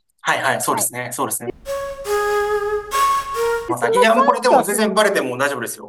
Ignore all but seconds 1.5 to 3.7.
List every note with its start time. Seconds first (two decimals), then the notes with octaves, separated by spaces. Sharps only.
1.67 C#5
2.06 G#4
2.93 C#6
3.36 A#4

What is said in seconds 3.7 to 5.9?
まさに。いや、もうこれでも全然バレても大丈夫ですよ。